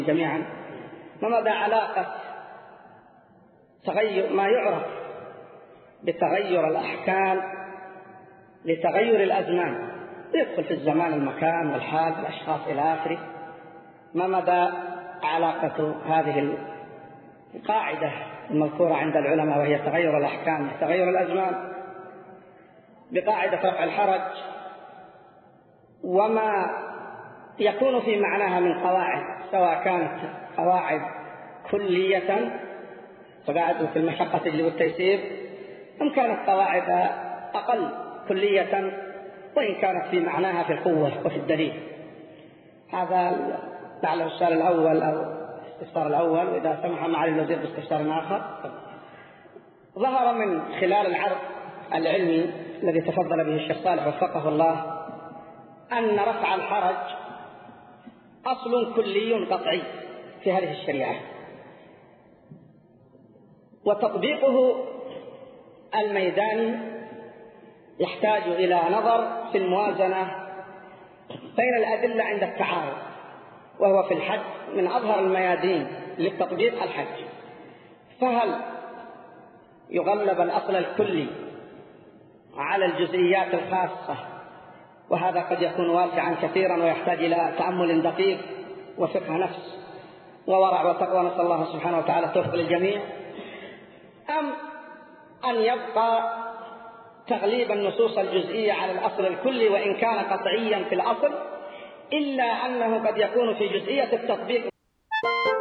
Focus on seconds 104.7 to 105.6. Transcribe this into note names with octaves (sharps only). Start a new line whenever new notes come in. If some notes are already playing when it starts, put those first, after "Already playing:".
A5
A#4 F5 C6
A4 C5